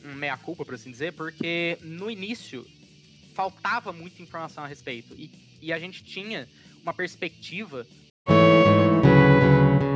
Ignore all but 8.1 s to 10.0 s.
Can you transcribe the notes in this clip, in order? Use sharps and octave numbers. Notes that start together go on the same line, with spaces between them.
G#2 E3 A3 C#5
G#2 E3 A3
D2 C#3 F#3 B4
D2 C#3 F#3
C#3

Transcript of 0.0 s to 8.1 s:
um meia-culpa, por assim dizer, porque no início faltava muita informação a respeito. E, e a gente tinha uma perspectiva